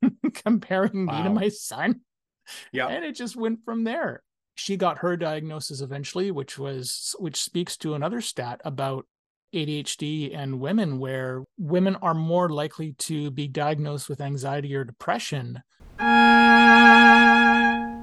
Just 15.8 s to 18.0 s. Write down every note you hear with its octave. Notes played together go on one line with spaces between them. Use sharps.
A#3 G#5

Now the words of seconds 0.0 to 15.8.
comparing wow. me to my son. Yeah. And it just went from there. She got her diagnosis eventually, which was which speaks to another stat about ADHD and women, where women are more likely to be diagnosed with anxiety or depression